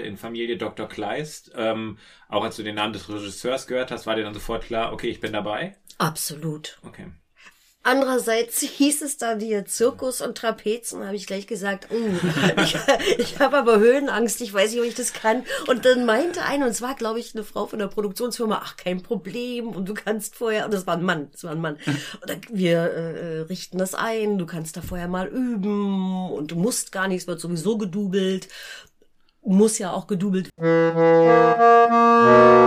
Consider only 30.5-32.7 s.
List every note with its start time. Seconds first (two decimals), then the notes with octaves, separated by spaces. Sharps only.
30.60 E3
30.93 E3
31.25 A#3
31.56 A#3
31.89 A#3
32.21 B2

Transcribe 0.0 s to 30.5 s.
in Familie Dr. Kleist, ähm, auch als du den Namen des Regisseurs gehört hast, war dir dann sofort klar, okay, ich bin dabei? Absolut. Okay. Andererseits hieß es dann hier Zirkus und Trapezen, habe ich gleich gesagt, uh, ich, ich habe aber Höhenangst, ich weiß nicht, ob ich das kann. Und dann meinte eine, und es war, glaube ich, eine Frau von der Produktionsfirma, ach, kein Problem, und du kannst vorher, und das war ein Mann, das war ein Mann, und wir äh, richten das ein, du kannst da vorher mal üben, und du musst gar nichts, wird sowieso gedoubelt muss ja auch gedoubelt